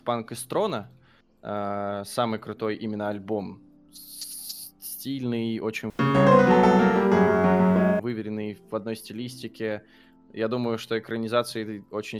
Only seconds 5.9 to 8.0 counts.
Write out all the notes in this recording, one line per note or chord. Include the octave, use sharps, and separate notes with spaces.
C#3
C2 C#5
C5
B3
B4
F#3 A4
C2 A4
A#3
G3
F#2 G#4
F#2
F#3
F#2
G#3